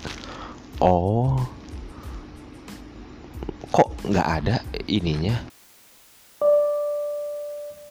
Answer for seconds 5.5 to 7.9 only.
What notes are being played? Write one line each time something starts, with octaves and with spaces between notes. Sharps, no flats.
D5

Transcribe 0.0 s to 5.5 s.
Oh. Kok nggak ada ininya?